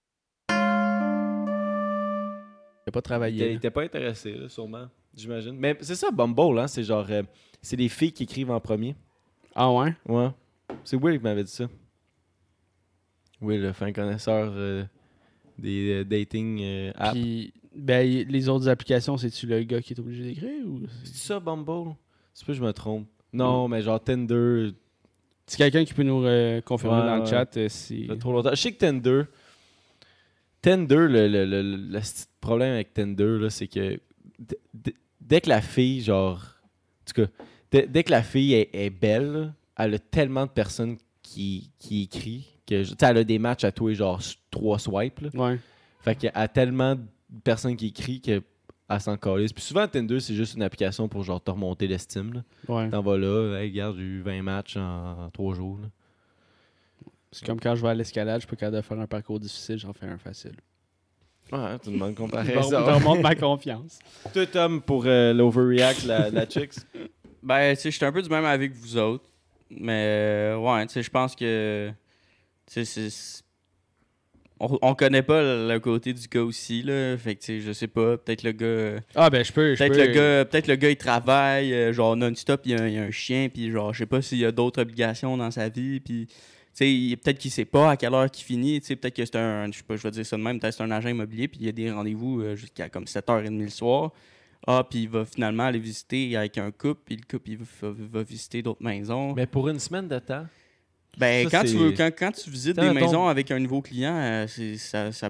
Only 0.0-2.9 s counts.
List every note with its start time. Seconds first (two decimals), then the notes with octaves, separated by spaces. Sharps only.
0.49 G#3 F4 C#5
1.00 D4
1.47 D5